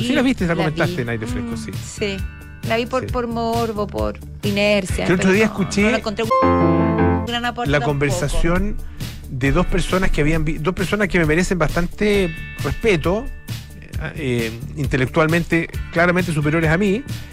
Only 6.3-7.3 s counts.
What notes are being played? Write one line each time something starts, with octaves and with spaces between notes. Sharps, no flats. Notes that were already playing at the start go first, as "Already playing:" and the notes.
Already playing: C5 C6
F2
E3
A3
F2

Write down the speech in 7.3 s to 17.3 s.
la conversación de dos personas que habían dos personas que me merecen bastante respeto, eh, eh, intelectualmente claramente superiores a mí,